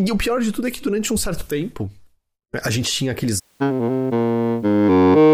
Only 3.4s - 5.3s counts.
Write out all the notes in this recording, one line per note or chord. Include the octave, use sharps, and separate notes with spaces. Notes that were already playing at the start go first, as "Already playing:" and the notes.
C#3
C3
A#2
C3
A#2
G#2
F#2
D#3